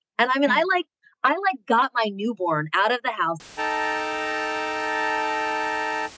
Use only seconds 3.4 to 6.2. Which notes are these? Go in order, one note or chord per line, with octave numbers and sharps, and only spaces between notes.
D#4 A4 G5 A5 A#5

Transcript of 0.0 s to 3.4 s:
And I mean, hmm. I like, I like got my newborn out of the house.